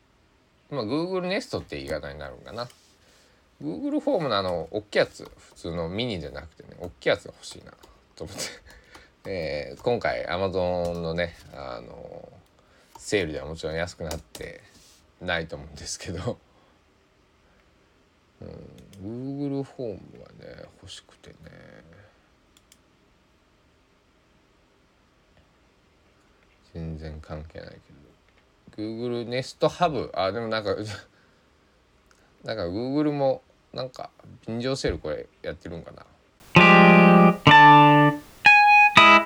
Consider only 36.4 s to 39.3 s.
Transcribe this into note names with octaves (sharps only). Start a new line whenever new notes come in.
F3 G3 G#3 G4
D3 D4 A5
G#5
G#3 E4 D#6